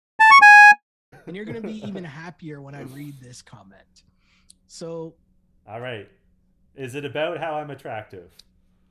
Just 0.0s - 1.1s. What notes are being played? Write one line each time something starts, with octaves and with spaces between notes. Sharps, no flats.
A5
C#6
G#5